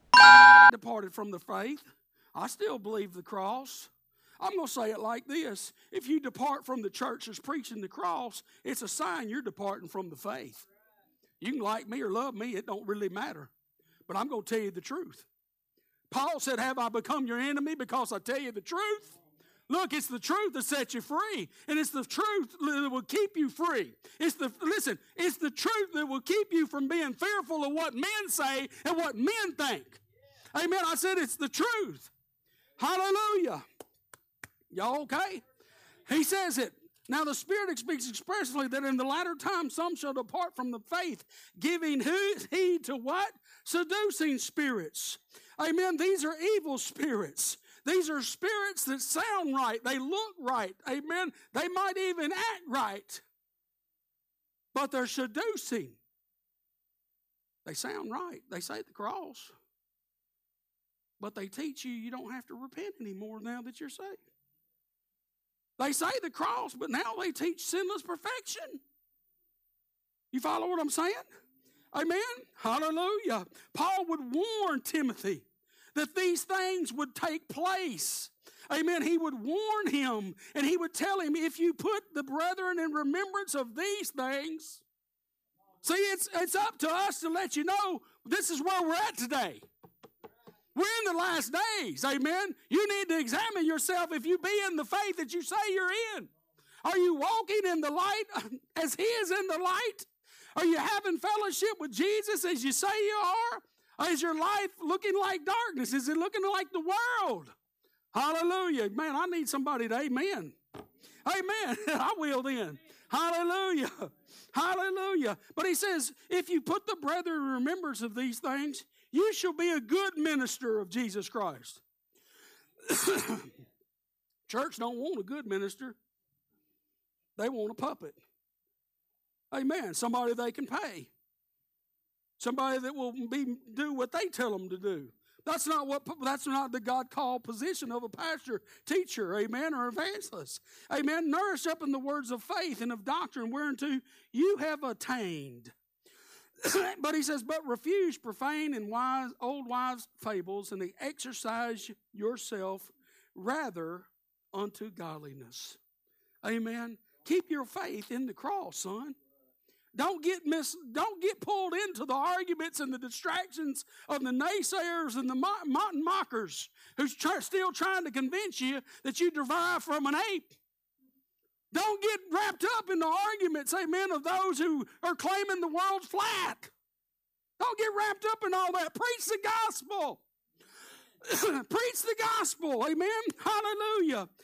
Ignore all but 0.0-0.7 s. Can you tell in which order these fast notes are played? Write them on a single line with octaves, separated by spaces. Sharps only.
B5 G6 G#5 F6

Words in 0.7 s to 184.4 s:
departed from the faith. I still believe the cross. I'm going to say it like this if you depart from the church that's preaching the cross, it's a sign you're departing from the faith. You can like me or love me, it don't really matter. But I'm going to tell you the truth. Paul said, Have I become your enemy because I tell you the truth? Look, it's the truth that sets you free. And it's the truth that will keep you free. It's the, listen, it's the truth that will keep you from being fearful of what men say and what men think. Amen. I said it's the truth. Hallelujah. Y'all okay? He says it. Now the Spirit speaks expressly that in the latter time some shall depart from the faith, giving heed to what? Seducing spirits. Amen. These are evil spirits. These are spirits that sound right. They look right. Amen. They might even act right. But they're seducing. They sound right. They say the cross. But they teach you you don't have to repent anymore now that you're saved. They say the cross, but now they teach sinless perfection. You follow what I'm saying? Amen. Hallelujah. Paul would warn Timothy that these things would take place. Amen. He would warn him and he would tell him if you put the brethren in remembrance of these things. See, it's, it's up to us to let you know this is where we're at today. We're in the last days. Amen. You need to examine yourself if you be in the faith that you say you're in. Are you walking in the light as He is in the light? Are you having fellowship with Jesus as you say you are? Or is your life looking like darkness? Is it looking like the world? Hallelujah. Man, I need somebody to amen. Amen. I will then. Hallelujah. Hallelujah. But he says, if you put the brethren in remembrance of these things, you shall be a good minister of Jesus Christ. Church don't want a good minister. They want a puppet. Amen. Somebody they can pay. Somebody that will be do what they tell them to do. That's not what that's not the God called position of a pastor, teacher, amen, or evangelist. Amen. Nourish up in the words of faith and of doctrine whereunto you have attained. but he says, but refuse profane and wise, old wives' fables, and exercise yourself rather unto godliness. Amen. Keep your faith in the cross, son. Don't get mis, don't get pulled into the arguments and the distractions of the naysayers and the mountain mockers who's try, still trying to convince you that you derive from an ape. Don't get wrapped up in the arguments, amen, of those who are claiming the world's flat. Don't get wrapped up in all that. Preach the gospel. Preach the gospel. Amen. Hallelujah.